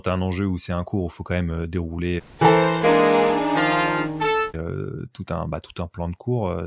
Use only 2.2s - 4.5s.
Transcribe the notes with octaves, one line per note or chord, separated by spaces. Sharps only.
E3 A4 A#4 C5
G#3 A#3 D4 D#4 G#4
D#3 F3 F4
A4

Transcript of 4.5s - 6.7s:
euh, tout un bah, tout un plan de cours, euh,